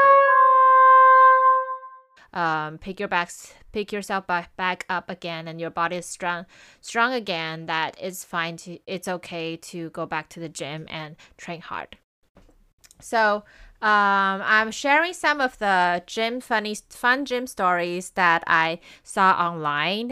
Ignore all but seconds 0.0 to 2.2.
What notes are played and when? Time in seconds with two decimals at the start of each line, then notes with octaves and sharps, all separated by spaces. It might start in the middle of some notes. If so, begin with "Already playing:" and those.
Already playing: C#5
0.28 C5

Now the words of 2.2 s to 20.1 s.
um, pick your backs pick yourself back, back up again and your body is strong strong again that it's fine to it's okay to go back to the gym and train hard. So um, I'm sharing some of the gym funny fun gym stories that I saw online,